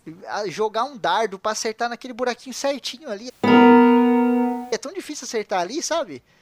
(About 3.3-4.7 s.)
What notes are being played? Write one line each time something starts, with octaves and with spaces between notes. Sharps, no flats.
B3 A#4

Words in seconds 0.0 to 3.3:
a jogar um dardo pra acertar naquele buraquinho certinho ali.